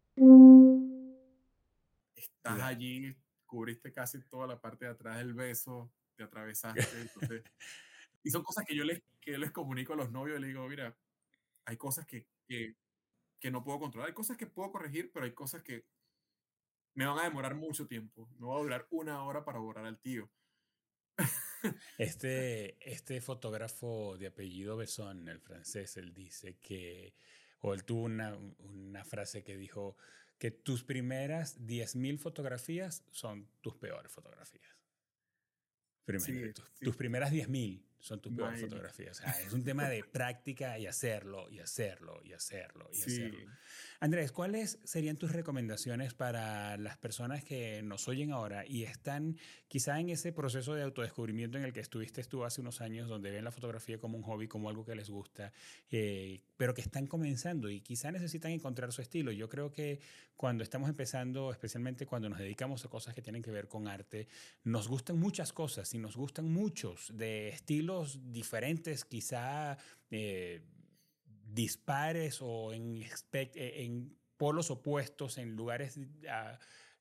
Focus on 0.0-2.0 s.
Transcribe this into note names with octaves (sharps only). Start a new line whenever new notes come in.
C4